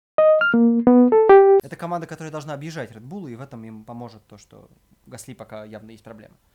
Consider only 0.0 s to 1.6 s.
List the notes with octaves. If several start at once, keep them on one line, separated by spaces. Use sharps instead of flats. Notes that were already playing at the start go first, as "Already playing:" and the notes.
D#5
F6
A#3
B3
A4
G4